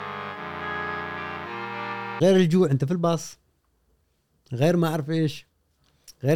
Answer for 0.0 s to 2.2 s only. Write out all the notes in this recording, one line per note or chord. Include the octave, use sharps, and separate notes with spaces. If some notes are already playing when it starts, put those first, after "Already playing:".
Already playing: G2 D3 G#3 G#4
F2 D3 G#3
G#4
G4
A#2 G3 A#3 F4
D4